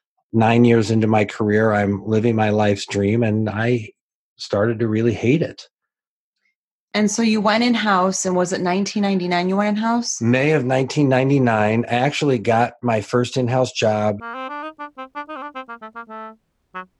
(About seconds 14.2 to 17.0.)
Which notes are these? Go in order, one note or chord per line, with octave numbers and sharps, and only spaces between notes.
A#3
C4
D4
D#4
D4
C4
D4
D#4
C4
D4
C4
A#3
A3
A#3
A3
F#3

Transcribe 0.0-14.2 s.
nine years into my career. I'm living my life's dream, and I started to really hate it. And so you went in house, and was it 1999 you went in house? May of 1999. I actually got my first in house job.